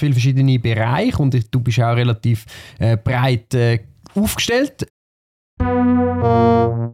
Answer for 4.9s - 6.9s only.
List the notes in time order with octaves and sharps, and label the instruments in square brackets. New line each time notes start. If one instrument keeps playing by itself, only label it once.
[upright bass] F#2 [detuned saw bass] B3
[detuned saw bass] A#2 [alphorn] A#3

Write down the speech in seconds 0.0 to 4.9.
viele verschiedene Bereiche und du bist auch relativ äh, breit äh, aufgestellt.